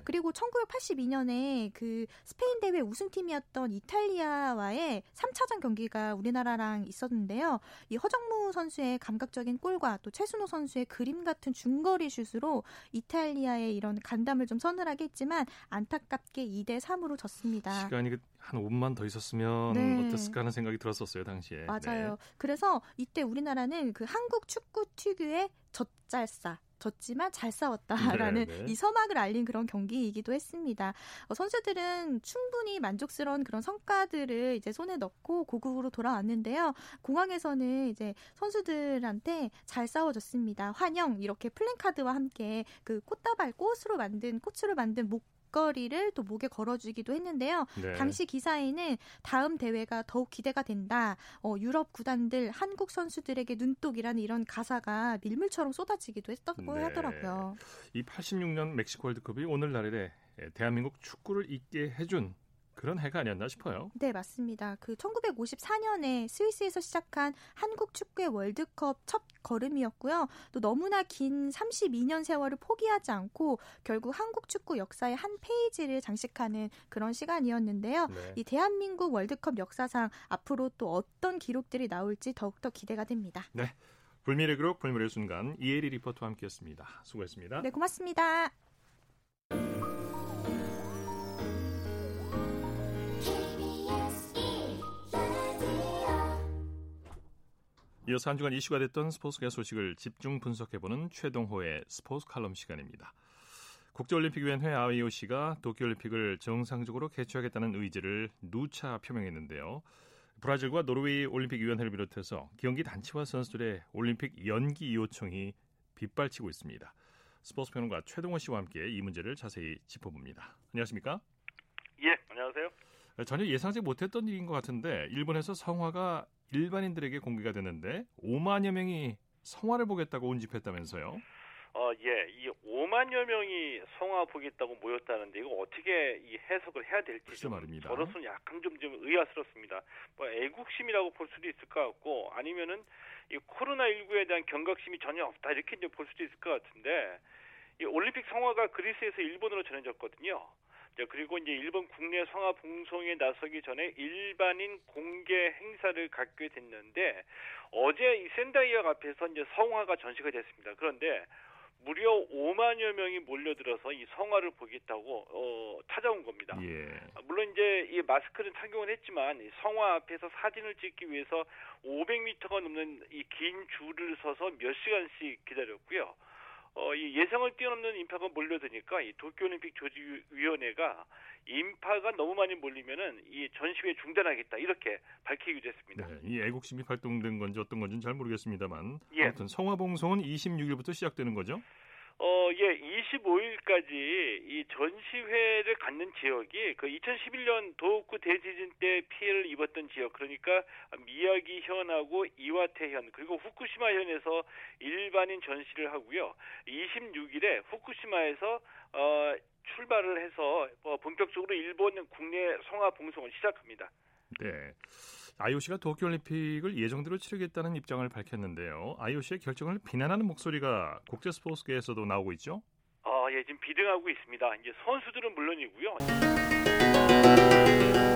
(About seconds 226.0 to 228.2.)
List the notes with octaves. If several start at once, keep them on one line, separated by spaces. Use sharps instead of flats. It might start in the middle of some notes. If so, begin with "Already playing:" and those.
Already playing: C#3
A#3
D#4
D#4
D#4
D#4 G#4
B2 B4
G#3 C#5
B2 B4
B2 E4
B2 G4
G#3 G4
B2 G#4
G3
B2